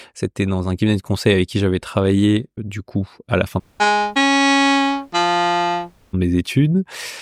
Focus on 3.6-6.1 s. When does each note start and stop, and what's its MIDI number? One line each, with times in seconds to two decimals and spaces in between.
3.80 4.07 56
4.16 5.00 61
5.14 5.83 53